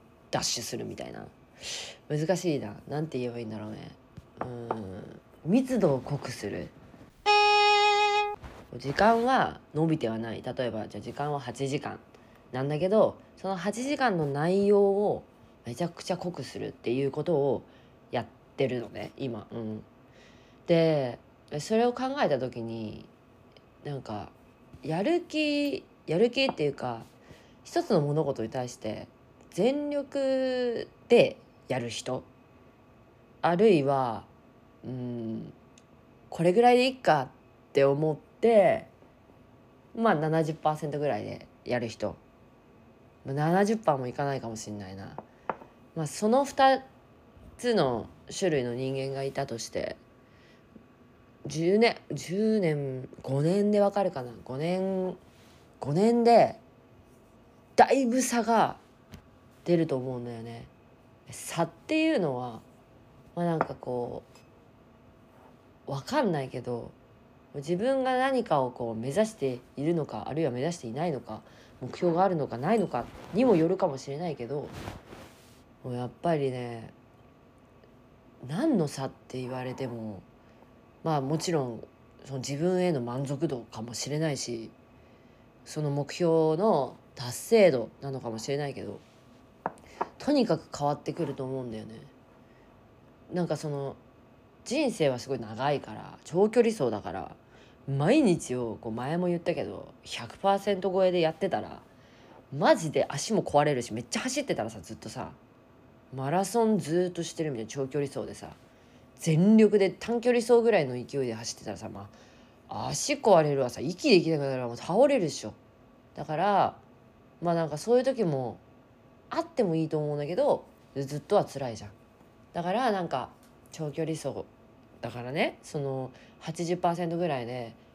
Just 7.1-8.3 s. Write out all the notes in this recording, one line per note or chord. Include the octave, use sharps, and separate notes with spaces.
G#4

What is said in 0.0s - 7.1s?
ダッシュするみたいな。難しいな。何て言えばいいんだろうね。うん密度を濃くする。